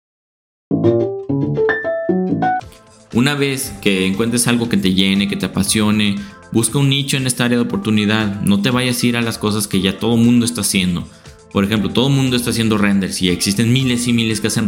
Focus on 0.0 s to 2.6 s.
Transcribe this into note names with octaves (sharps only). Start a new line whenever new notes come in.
A1
A#2
G4
C#3
D2
A4
A6
E5
F#3
A1
F#5